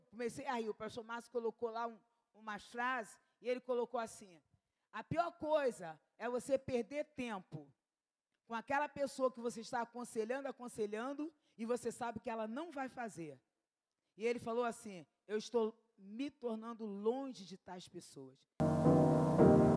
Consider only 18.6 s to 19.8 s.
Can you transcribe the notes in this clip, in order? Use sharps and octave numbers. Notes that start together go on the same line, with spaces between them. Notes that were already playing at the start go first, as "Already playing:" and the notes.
Already playing: F#1 F#2 D#3 A#3
F#1 F#2 D#3 B3
G1 F2 C3 D#3 A#3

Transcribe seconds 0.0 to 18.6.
comecei a rir, o pastor Márcio colocou lá um, umas frases e ele colocou assim: a pior coisa é você perder tempo com aquela pessoa que você está aconselhando, aconselhando, e você sabe que ela não vai fazer. E ele falou assim: eu estou me tornando longe de tais pessoas,